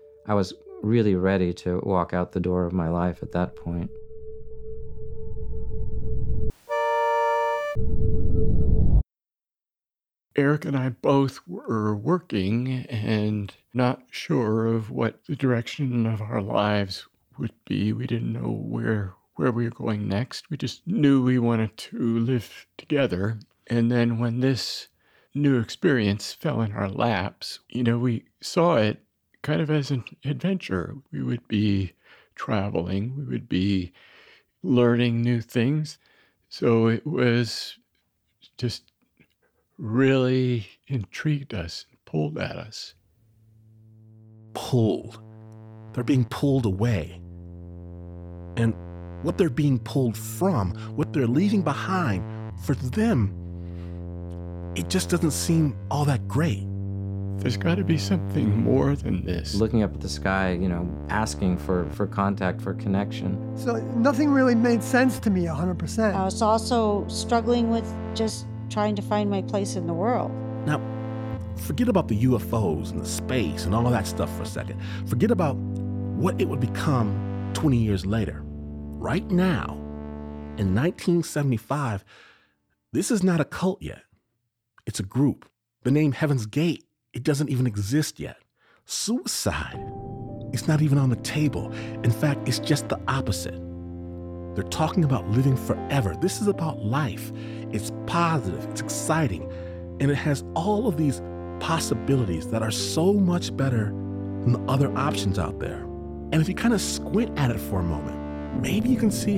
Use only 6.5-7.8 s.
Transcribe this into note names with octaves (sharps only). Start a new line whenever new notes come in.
A#4 D5